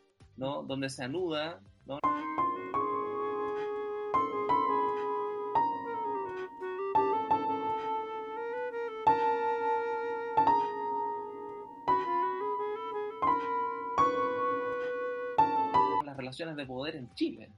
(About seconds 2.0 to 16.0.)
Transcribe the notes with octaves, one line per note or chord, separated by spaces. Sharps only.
D4 C6
D#4
F4 C6
F#4
G#4 C#6
A4 C6
G#4
A4 B5
G#4
A#5
A#4
A4
G#4
G4
F#4
F#4
G4
G4 A5
A4
A4 A5
A4
A#4
B4
A#4
A4
A#4 A5
A5
G#4 A#5
F#4 B5
F4
F#4
G#4
G#4
A4
G#4
A4
C6
A#4 B5
B4 C#6
A#4 A5
A4
G4 B5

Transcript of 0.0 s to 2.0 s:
¿no? donde se anuda ¿no?